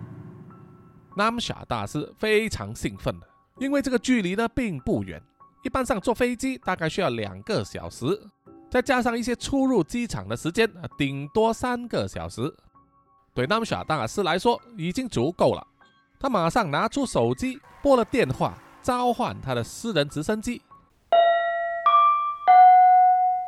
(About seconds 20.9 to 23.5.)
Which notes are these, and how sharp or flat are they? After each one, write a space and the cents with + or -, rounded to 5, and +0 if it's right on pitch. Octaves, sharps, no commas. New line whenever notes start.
F5 -45
D6 +5
F#5 -15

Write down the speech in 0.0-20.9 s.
Namsha 大师非常兴奋的，因为这个距离呢并不远，一般上坐飞机大概需要两个小时，再加上一些出入机场的时间啊，顶多三个小时，对 Namsha 大师来说已经足够了。他马上拿出手机拨了电话，召唤他的私人直升机。